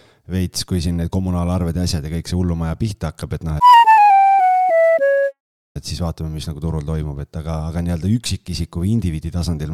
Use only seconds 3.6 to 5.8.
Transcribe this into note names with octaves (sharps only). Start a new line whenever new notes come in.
B5
A#5
A5
G#5
G5
F#5
E5
C#5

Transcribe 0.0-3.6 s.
veits, kui siin need kommunaalarved ja asjad ja kõik see hullumaja pihta hakkab, et noh,